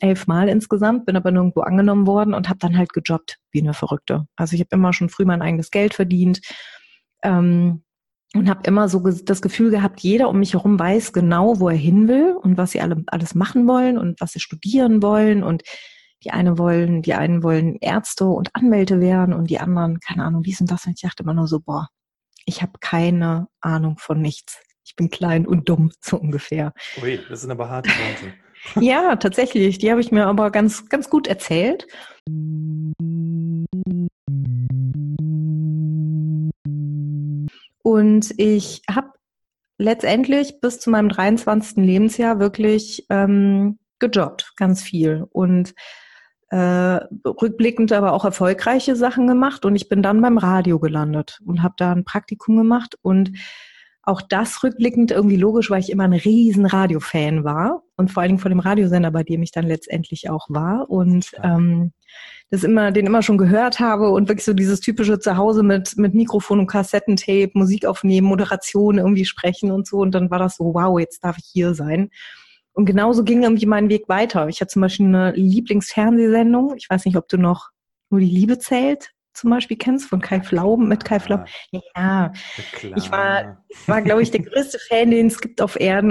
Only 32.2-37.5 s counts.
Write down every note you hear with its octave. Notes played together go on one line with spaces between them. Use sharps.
D#3
E3
F#3
F#3
F3
C#3
B2
C3
D3
D#3
D3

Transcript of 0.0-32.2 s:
elfmal insgesamt, bin aber nirgendwo angenommen worden und habe dann halt gejobbt wie eine Verrückte. Also ich habe immer schon früh mein eigenes Geld verdient ähm, und habe immer so das Gefühl gehabt, jeder um mich herum weiß genau, wo er hin will und was sie alle alles machen wollen und was sie studieren wollen und die eine wollen, die einen wollen Ärzte und Anwälte werden und die anderen, keine Ahnung, dies und das. Und ich dachte immer nur so, boah, ich habe keine Ahnung von nichts. Ich bin klein und dumm, so ungefähr. Ui, das sind aber harte Worte. ja, tatsächlich. Die habe ich mir aber ganz, ganz gut erzählt.